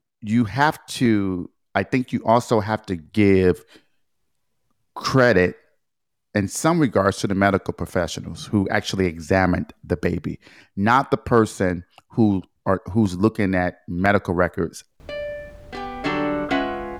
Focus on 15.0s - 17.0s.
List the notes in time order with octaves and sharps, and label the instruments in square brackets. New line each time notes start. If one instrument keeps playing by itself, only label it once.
[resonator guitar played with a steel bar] D5
B3 G4 G5
D3 F#3 G3 D4 F#4 A4
G#3 C#4 F4 B4 E5 F#5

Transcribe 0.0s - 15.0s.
you have to I think you also have to give credit in some regards to the medical professionals who actually examined the baby, not the person who are who's looking at medical records